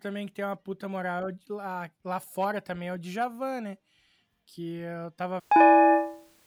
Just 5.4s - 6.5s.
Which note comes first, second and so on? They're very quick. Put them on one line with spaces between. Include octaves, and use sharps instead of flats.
G#5 E4 D5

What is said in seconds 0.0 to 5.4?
também que tem uma puta moral é lá, lá fora também é o Djavan, né? Que eu tava